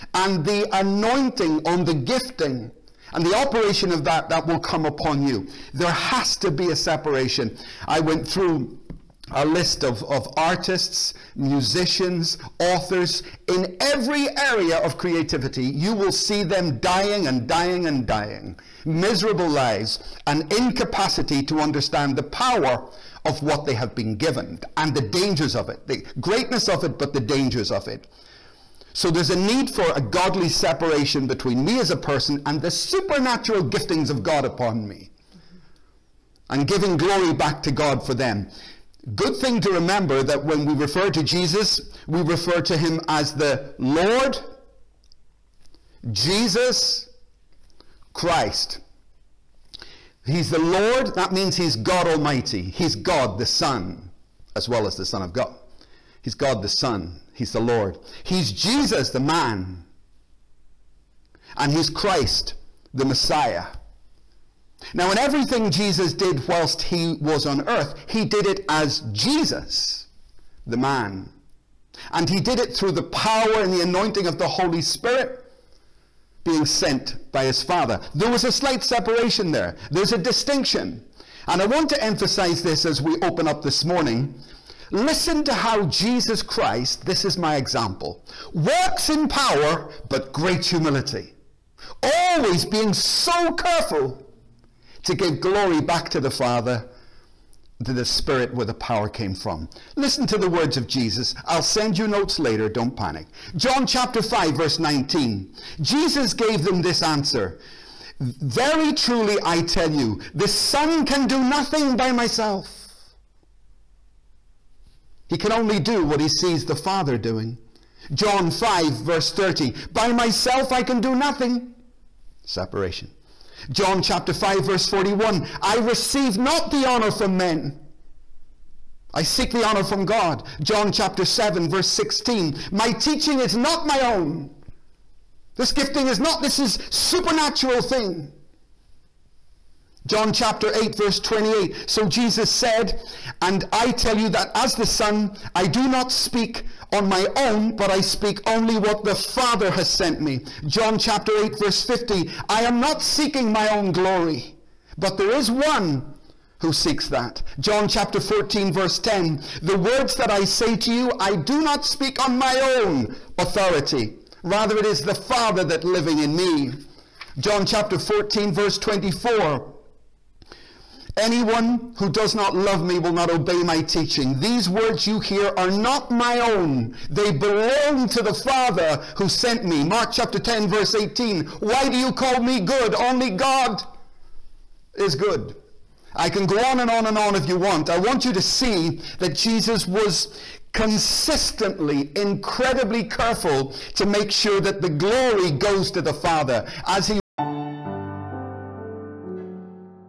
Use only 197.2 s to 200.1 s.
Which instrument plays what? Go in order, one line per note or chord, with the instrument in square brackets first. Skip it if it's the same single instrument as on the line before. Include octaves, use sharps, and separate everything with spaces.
[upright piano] D3 F#5 A5
G2
C4
A3
F#3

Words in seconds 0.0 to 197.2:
and the anointing on the gifting and the operation of that that will come upon you. There has to be a separation. I went through a list of, of artists, musicians, authors in every area of creativity. You will see them dying and dying and dying. Miserable lives and incapacity to understand the power of what they have been given and the dangers of it, the greatness of it, but the dangers of it. So there's a need for a godly separation between me as a person and the supernatural giftings of God upon me. And giving glory back to God for them. Good thing to remember that when we refer to Jesus, we refer to him as the Lord, Jesus, Christ. He's the Lord, that means he's God Almighty. He's God the Son, as well as the Son of God. He's God the Son. He's the Lord. He's Jesus the man. And he's Christ the Messiah. Now, in everything Jesus did whilst he was on earth, he did it as Jesus, the man. And he did it through the power and the anointing of the Holy Spirit being sent by his Father. There was a slight separation there, there's a distinction. And I want to emphasize this as we open up this morning. Listen to how Jesus Christ, this is my example, works in power but great humility. Always being so careful to give glory back to the Father, to the Spirit where the power came from. Listen to the words of Jesus. I'll send you notes later, don't panic. John chapter 5, verse 19. Jesus gave them this answer. Very truly I tell you, the Son can do nothing by myself. He can only do what he sees the Father doing. John 5, verse 30. By myself I can do nothing. Separation. John chapter 5 verse 41, I receive not the honor from men. I seek the honor from God. John chapter 7 verse 16, my teaching is not my own. This gifting is not, this is supernatural thing. John chapter 8 verse 28. So Jesus said, And I tell you that as the Son, I do not speak on my own, but I speak only what the Father has sent me. John chapter 8 verse 50. I am not seeking my own glory, but there is one who seeks that. John chapter 14 verse 10. The words that I say to you, I do not speak on my own authority. Rather it is the Father that living in me. John chapter 14 verse 24. Anyone who does not love me will not obey my teaching. These words you hear are not my own. They belong to the Father who sent me. Mark chapter 10 verse 18. Why do you call me good? Only God is good. I can go on and on and on if you want. I want you to see that Jesus was consistently, incredibly careful to make sure that the glory goes to the Father as he